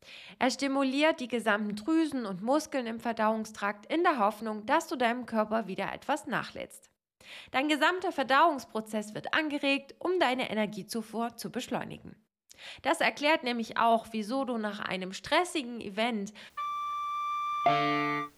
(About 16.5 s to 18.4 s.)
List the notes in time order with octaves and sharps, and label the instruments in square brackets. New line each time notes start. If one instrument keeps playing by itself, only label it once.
[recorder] D6
[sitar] D3 A3 [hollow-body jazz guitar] F5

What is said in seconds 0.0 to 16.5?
Er stimuliert die gesamten Drüsen und Muskeln im Verdauungstrakt in der Hoffnung, dass du deinem Körper wieder etwas nachlädst. Dein gesamter Verdauungsprozess wird angeregt, um deine Energiezufuhr zu beschleunigen. Das erklärt nämlich auch, wieso du nach einem stressigen Event,